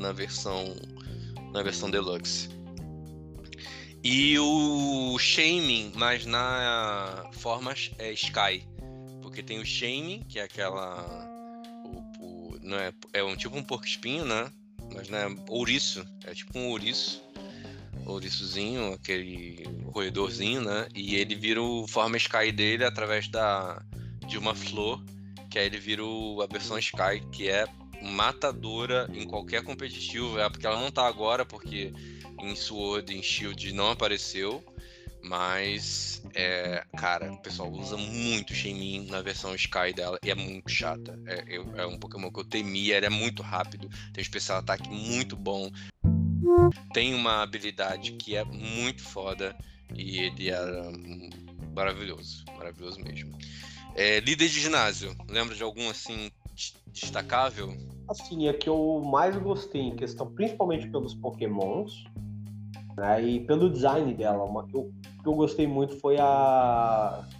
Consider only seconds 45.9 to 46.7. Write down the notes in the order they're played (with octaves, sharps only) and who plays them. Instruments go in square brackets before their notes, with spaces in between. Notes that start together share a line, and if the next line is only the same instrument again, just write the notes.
[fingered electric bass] F#2 E3 A3
[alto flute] F4
[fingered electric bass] F#2 D3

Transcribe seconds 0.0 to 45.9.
na versão. na versão Deluxe. E o Shaming, mas na forma é, Sky. Porque tem o Shaming, que é aquela não é, é um tipo um porco espinho, né? Mas não é ouriço, é tipo um ouriço, ouriçozinho, aquele roedorzinho, né? E ele vira o forma Sky dele através da de uma flor, que aí ele vira o, a versão Sky, que é matadora em qualquer competitivo, é porque ela não tá agora porque em Sword, em Shield não apareceu, mas, é, cara, o pessoal usa muito Shenmin na versão Sky dela e é muito chata. É, eu, é um Pokémon que eu temia, ele é muito rápido, tem um especial ataque muito bom,